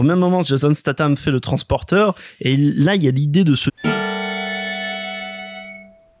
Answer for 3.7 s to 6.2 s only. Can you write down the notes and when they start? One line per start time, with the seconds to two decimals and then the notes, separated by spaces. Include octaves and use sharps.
3.84 G3 A4 A#4 E5 F#5 A6 C#7